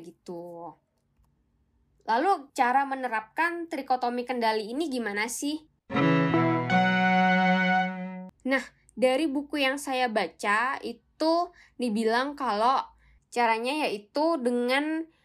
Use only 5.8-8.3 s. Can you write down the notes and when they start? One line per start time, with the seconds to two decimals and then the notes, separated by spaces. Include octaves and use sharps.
5.91 C#3 E3
6.34 B2 E4
6.70 F#3 F#5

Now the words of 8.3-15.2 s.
Nah, dari buku yang saya baca itu dibilang kalau caranya yaitu dengan